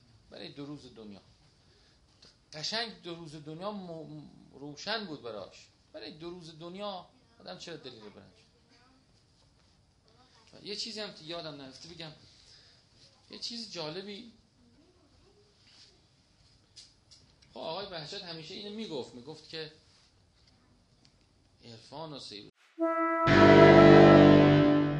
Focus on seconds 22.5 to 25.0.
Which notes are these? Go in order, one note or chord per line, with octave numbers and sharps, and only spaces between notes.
E4
G1 D2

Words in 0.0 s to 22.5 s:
برای دو روز دنیا. قشنگ دو روز دنیا روشن بود براش. برای دو روز دنیا آدم چرا دلی رو برنجونه؟ یه چیزی هم که یادم نرفته بگم. یه چیز جالبی. خب آقای بهجت همیشه اینو می‌گفت. می‌گفت که عرفان و سیر و